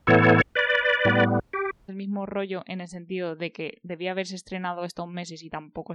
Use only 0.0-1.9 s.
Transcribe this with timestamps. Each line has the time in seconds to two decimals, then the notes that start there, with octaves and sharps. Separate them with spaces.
0.07 A2 E3 B3 A4 C#5
0.55 B4 D5
1.05 A2 G3 B3
1.53 G4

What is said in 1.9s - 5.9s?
el mismo rollo en el sentido de que debía haberse estrenado estos meses y tampoco